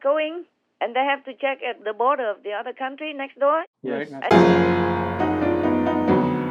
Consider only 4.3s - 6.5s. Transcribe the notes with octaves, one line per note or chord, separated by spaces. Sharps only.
F#1 F#2 F3 F4 G#4
D#4 F#4
D4 F4
B3 D#4
B3 D#4
F2 D3 F#3 B3